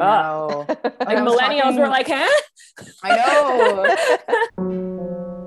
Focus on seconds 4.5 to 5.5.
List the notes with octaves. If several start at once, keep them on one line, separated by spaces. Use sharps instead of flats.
F#3
F3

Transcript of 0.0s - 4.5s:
know. Like I millennials talking- were like huh? I know.